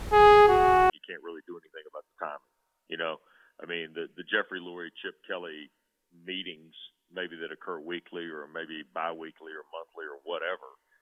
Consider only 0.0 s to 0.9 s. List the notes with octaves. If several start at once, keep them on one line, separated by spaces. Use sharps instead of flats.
G#4
F#4